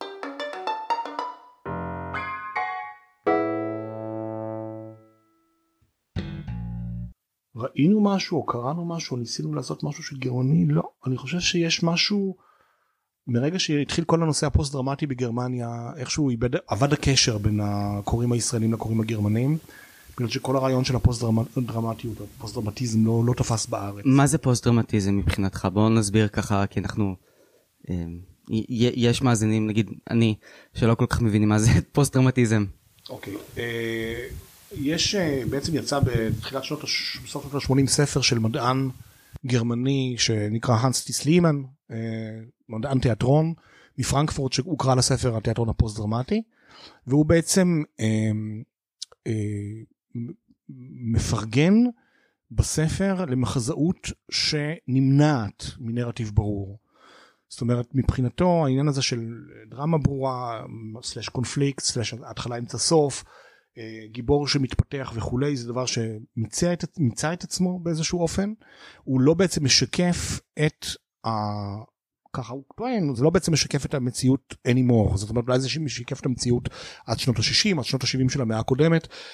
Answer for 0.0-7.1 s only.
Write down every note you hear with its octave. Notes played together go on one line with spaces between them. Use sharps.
G4
C#4
D5
F#3
A5
A#5
D4
B5
F1
C6 D#6 F#6 G#6 C7 D7
F#5 G#5 C#6 A#6 C7 C#7
A2 E4 G#4 B4 F#5
G1 E2 A#2 E3
A#1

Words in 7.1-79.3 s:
ראינו משהו או קראנו משהו או ניסינו לעשות משהו של גאוני לא אני חושב שיש משהו מרגע שהתחיל כל הנושא הפוסט דרמטי בגרמניה איכשהו איבד אבד הקשר בין הקוראים הישראלים לקוראים הגרמנים. בגלל שכל הרעיון של הפוסט דרמטיות הפוסט דרמטיזם לא, לא תפס בארץ. מה זה פוסט דרמטיזם מבחינתך בוא נסביר ככה כי אנחנו אה, יש מאזינים נגיד אני שלא כל כך מבינים מה זה פוסט דרמטיזם. אוקיי. אה, יש אה, בעצם יצא בתחילת שנות בסוף שנות ה-80 ספר של מדען גרמני שנקרא הנס טיס להמן אה, מדען תיאטרון מפרנקפורט שהוא קרא לספר התיאטרון הפוסט דרמטי והוא בעצם אה, מפרגן בספר למחזאות שנמנעת מנרטיב ברור. זאת אומרת מבחינתו העניין הזה של דרמה ברורה סלש קונפליקט סלש התחלה אמצע סוף אה, גיבור שמתפתח וכולי זה דבר שמיצה את, את עצמו באיזשהו אופן הוא לא בעצם משקף את. ככה הוא טוען זה לא בעצם משקף את המציאות anymore. זאת אומרת אולי זה משקף את המציאות עד שנות ה-60 עד שנות ה-70 של המאה הקודמת